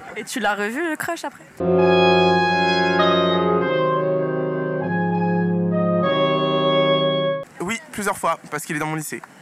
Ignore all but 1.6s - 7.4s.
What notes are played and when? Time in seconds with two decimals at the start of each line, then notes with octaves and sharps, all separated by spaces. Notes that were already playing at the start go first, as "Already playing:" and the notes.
Already playing: F#2 F3
1.79 G#5
2.40 F#2 F3
3.00 D#5
3.29 G#4
3.60 C3 D#3 F#3 C5
3.91 C#5
4.20 C5
4.51 C5
4.81 G#2 F3 G#5
5.11 G#5
5.72 D#5
6.03 C3 D#3 F#3 C#5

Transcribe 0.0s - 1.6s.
Et tu l'as revu le crush après?